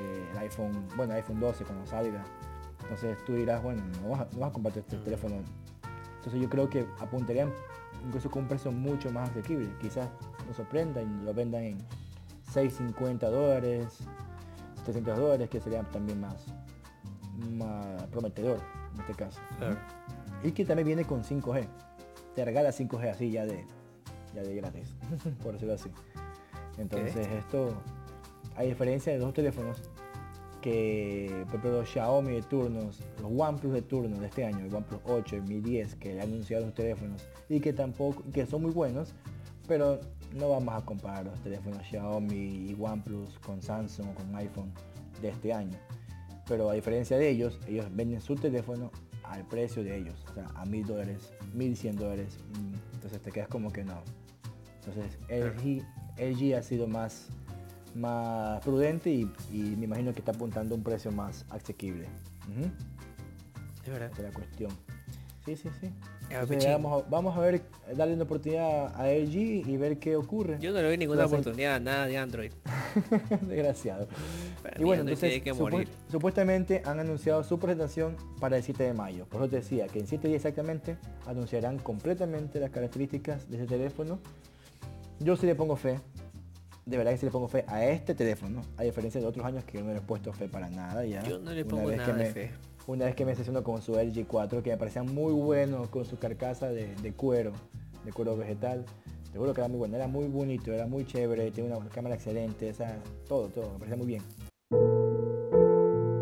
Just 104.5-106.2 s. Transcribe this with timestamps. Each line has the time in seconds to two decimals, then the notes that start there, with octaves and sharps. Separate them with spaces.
104.71 A#2 A4 B4
105.11 A#3
105.52 F3 A4 B4
105.93 A#2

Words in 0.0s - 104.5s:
el iPhone, bueno iPhone 12 cuando salga. Entonces tú dirás, bueno, no vas a, no vas a comprarte este teléfono. Entonces yo creo que apuntarían incluso con un precio mucho más asequible. Quizás nos sorprenda y lo vendan en 650 dólares, 700 dólares, que sería también más, más prometedor en este caso. Claro. Y que también viene con 5G. Te regala 5G así ya de, ya de gratis, por decirlo así. Entonces esto, a diferencia de los teléfonos que, por ejemplo, los Xiaomi de turnos, los OnePlus de turno de este año, el OnePlus 8, el Mi 10, que han anunciado los teléfonos y que tampoco, que son muy buenos, pero no vamos a comparar los teléfonos Xiaomi y OnePlus con Samsung o con iPhone de este año. Pero a diferencia de ellos, ellos venden su teléfono al precio de ellos, o sea, a mil dólares, mil cien dólares. mm, Entonces te quedas como que no. Entonces LG, LG ha sido más, más prudente y, y me imagino que está apuntando a un precio más asequible. Es verdad. esa es la cuestión. Sí, sí, sí. Entonces, vamos, a, vamos a ver, darle una oportunidad a LG y ver qué ocurre. Yo no le doy ninguna oportunidad, nada de Android. Desgraciado. Y bueno, entonces tiene que supu- morir. supuestamente han anunciado su presentación para el 7 de mayo. Por eso te decía que en 7 días exactamente anunciarán completamente las características de ese teléfono. Yo sí le pongo fe. De verdad que sí le pongo fe a este teléfono. A diferencia de otros años que no le he puesto fe para nada ya. Yo no le Una pongo vez nada que de me- fe. Una vez que me sesionó con su LG 4 que me parecía muy bueno con su carcasa de, de cuero, de cuero vegetal. Seguro que era muy bueno, era muy bonito, era muy chévere, tiene una cámara excelente, esa, todo, todo, me parecía muy bien.